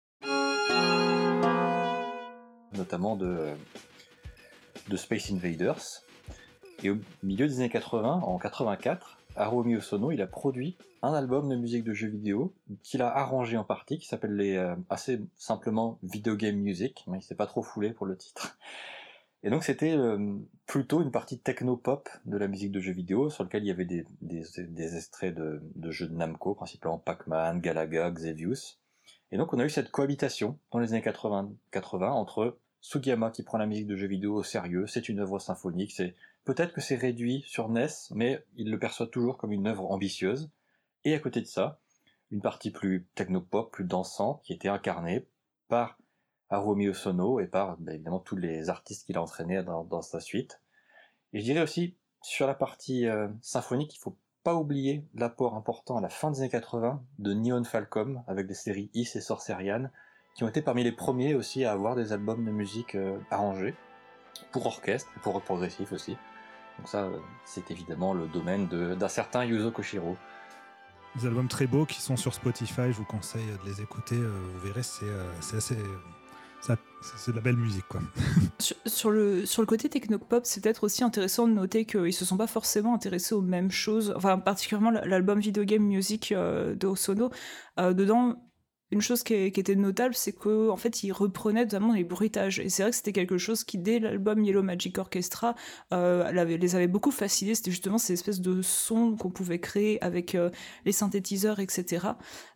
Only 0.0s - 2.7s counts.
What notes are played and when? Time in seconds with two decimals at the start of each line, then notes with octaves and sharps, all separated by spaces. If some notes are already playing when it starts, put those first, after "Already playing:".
0.24 C#4 G#4 G#5 F6
0.69 F3 B3 F#4 G#4 D#5
1.43 A#3 B4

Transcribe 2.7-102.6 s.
notamment de, euh, de Space Invaders. Et au milieu des années 80, en 84, Haruomi Osono, il a produit un album de musique de jeux vidéo qu'il a arrangé en partie, qui s'appelle les euh, assez simplement Video Game Music, mais il s'est pas trop foulé pour le titre. Et donc c'était euh, plutôt une partie techno-pop de la musique de jeux vidéo, sur lequel il y avait des, des, extraits de, de, jeux de Namco, principalement Pac-Man, Galaga, Xevious. Et donc on a eu cette cohabitation dans les années 80, 80 entre Sugiyama qui prend la musique de jeux vidéo au sérieux, c'est une œuvre symphonique, c'est peut-être que c'est réduit sur NES, mais il le perçoit toujours comme une œuvre ambitieuse. Et à côté de ça, une partie plus techno-pop, plus dansante, qui était incarnée par Haruomi Osono et par bah, évidemment tous les artistes qu'il a entraînés dans, sa suite. Et je dirais aussi, sur la partie euh, symphonique, il faut pas oublier l'apport important à la fin des années 80 de Neon Falcom avec des séries Is et Sorcerian, qui ont été parmi les premiers aussi à avoir des albums de musique euh, arrangés, pour orchestre, pour rock progressif aussi. Donc ça, euh, c'est évidemment le domaine d'un certain Yuzo Koshiro. Des albums très beaux qui sont sur Spotify, je vous conseille de les écouter, vous verrez, c'est assez c'est de la belle musique, quoi. sur, le, sur le côté technopop, c'est peut-être aussi intéressant de noter qu'ils se sont pas forcément intéressés aux mêmes choses. Enfin, particulièrement l'album Video Game Music euh, de Osono. Euh, dedans, une chose qui, était notable, c'est qu'en en fait, il reprenait notamment les bruitages. Et c'est vrai que c'était quelque chose qui, dès l'album Yellow Magic Orchestra, euh, les avait beaucoup fascinés. C'était justement ces espèces de sons qu'on pouvait créer avec euh, les synthétiseurs, etc.